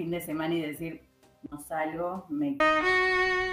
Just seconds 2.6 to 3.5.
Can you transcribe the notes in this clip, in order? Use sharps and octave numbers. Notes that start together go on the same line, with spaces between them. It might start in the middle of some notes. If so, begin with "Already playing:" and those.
Already playing: D#4
F#4